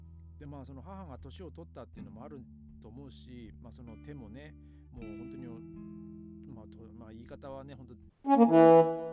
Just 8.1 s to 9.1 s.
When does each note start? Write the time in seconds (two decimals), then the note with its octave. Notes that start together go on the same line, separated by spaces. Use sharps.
8.27 C#4
8.37 A#3
8.47 E3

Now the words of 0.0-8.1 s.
でまあその母が年を取ったっていうのもあると思うし、まあ、その手もねもう本当に、まあとまあ、言い方はね本当